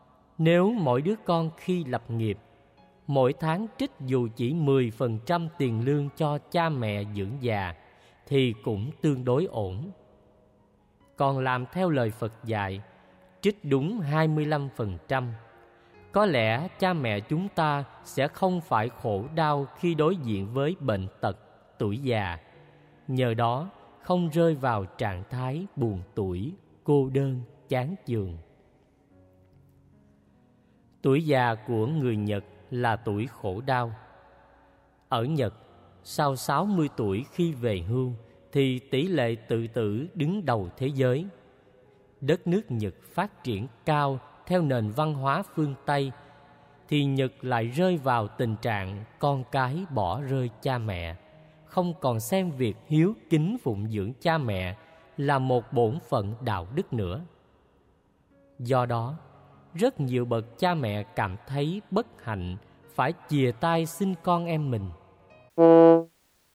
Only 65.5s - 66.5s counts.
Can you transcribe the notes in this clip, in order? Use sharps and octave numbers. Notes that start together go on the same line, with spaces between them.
E3